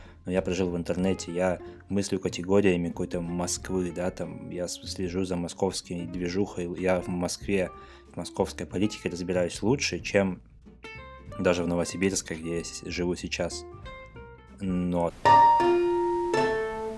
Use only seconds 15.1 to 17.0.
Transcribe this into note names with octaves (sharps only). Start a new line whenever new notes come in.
D5 A#5
F4
A3 A4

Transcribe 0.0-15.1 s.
но я прожил в интернете, я мыслю категориями какой-то Москвы, да, там, я слежу за московской движухой, я в Москве, в московской политике разбираюсь лучше, чем даже в Новосибирске, где я живу сейчас. Но